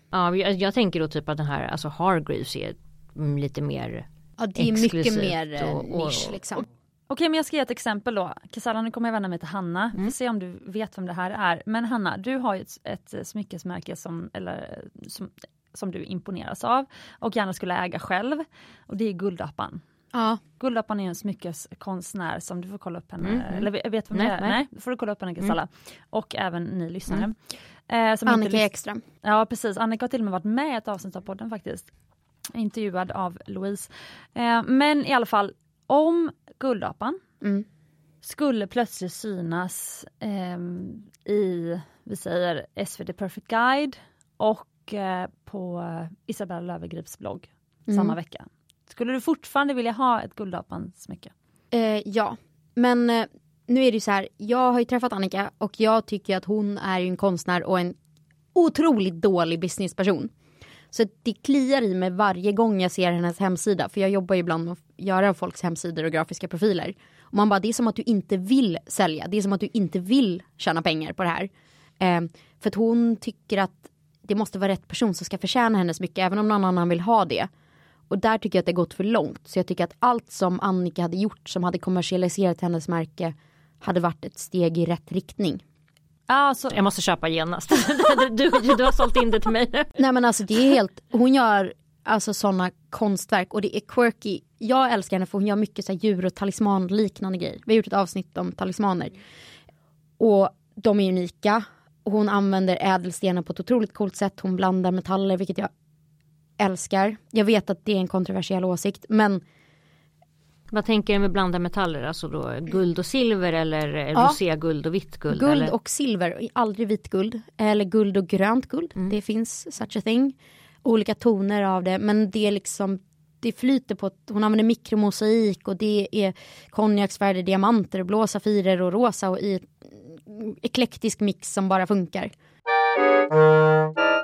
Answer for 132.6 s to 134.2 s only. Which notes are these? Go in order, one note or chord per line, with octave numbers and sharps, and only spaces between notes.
A#4 D5 G5
B3 D4 G4 G#4 C#5
D#3
G#2 E4 D5 D#5 A5 F6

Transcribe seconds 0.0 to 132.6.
Ja jag, jag tänker då typ att den här, alltså Hargreaves är lite mer Ja det är mycket mer och- och- nisch liksom. Okej men jag ska ge ett exempel då. Casalla nu kommer jag vända mig till Hanna, Mm. får se om du vet vem det här är. Men Hanna, du har ju ett, ett smyckesmärke som, eller, som, som du imponeras av och gärna skulle äga själv. Och det är Guldappan. Ja. Guldappan är en smyckeskonstnär som du får kolla upp henne, Mm, mm. eller vet- vem Nej, det är? nej. Nej, då får du kolla upp henne Casalla. Och även ni lyssnare. Eh, som Annika Ekström. Ja precis, Annika har till och med varit med i ett avsnitt av podden faktiskt. Intervjuad av Louise. Eh, men i alla fall, om Guldapan Mm. skulle plötsligt synas ehm, i, vi säger SVT Perfect Guide och eh, på Isabella Löwengrips blogg samma vecka. Skulle du fortfarande vilja ha ett Guldapan-smycke? Eh, ja, men eh, nu är det ju så här. Jag har ju träffat Annika och jag tycker att hon är en konstnär och en otroligt dålig businessperson. Så det kliar i mig varje gång jag ser hennes hemsida. För jag jobbar ju ibland med att göra folks hemsidor och grafiska profiler. Och man bara, det är som att du inte vill sälja. Det är som att du inte vill tjäna pengar på det här. Eh, för att hon tycker att det måste vara rätt person som ska förtjäna hennes mycket. Även om någon annan vill ha det. Och där tycker jag att det gått för långt. Så jag tycker att allt som Annika hade gjort som hade kommersialiserat hennes märke hade varit ett steg i rätt riktning. Alltså, Jag måste köpa genast. du, du, du har sålt in det till mig nu. Nej men alltså det är helt, hon gör alltså sådana konstverk och det är quirky. Jag älskar henne för hon gör mycket så djur och talismanliknande grejer. Vi har gjort ett avsnitt om talismaner. Och de är unika. Och hon använder ädelstenar på ett otroligt coolt sätt. Hon blandar metaller vilket jag älskar. Jag vet att det är en kontroversiell åsikt men Vad tänker du med blanda metaller? Alltså då guld och silver eller Ja. roséguld och vitt guld? Guld eller? och silver, aldrig vitt guld. Eller guld och grönt guld. Mm. Det finns such a thing. Olika toner av det men det är liksom det flyter på, hon använder mikromosaik och det är konjaksfärgade diamanter, blå safirer och rosa och i ett eklektisk mix som bara funkar.